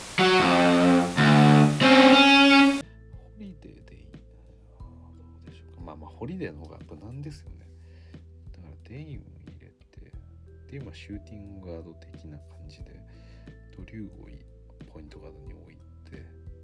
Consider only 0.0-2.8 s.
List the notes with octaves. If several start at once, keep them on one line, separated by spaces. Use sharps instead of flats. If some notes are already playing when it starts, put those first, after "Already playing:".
F#3
F2
D2
C4 C#4
C#4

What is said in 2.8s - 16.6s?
ホリデーでいい？どうでしょうか。まあまあホリデーの方が無難ですよね。だからデイムデイムはシューティングガード的な感じでドリューをポイントガードに置いて